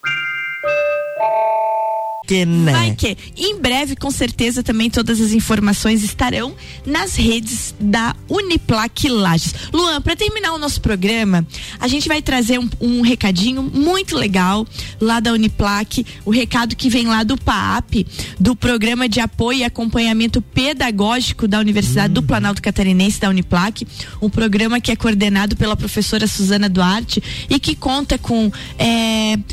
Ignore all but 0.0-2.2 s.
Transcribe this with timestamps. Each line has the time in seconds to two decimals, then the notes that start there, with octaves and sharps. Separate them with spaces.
0.03 D#6 F6 G6 C7 D7 F7
0.64 D5 D#6 G6 E7
1.16 D#5 E5 A5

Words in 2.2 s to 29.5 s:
que, né? Vai que. Em breve, com certeza, também todas as informações estarão nas redes da Uniplac Lages. Luan, para terminar o nosso programa, a gente vai trazer um, um, recadinho muito legal lá da Uniplac. O recado que vem lá do PAP, do Programa de Apoio e Acompanhamento Pedagógico da Universidade hum. do Planalto Catarinense, da Uniplac. Um programa que é coordenado pela professora professora Suzana Duarte e que conta com é,